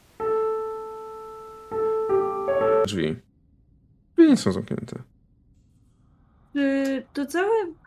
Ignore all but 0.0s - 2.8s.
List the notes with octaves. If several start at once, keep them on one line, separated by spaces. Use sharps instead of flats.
A4
A4
G4
C#5
A4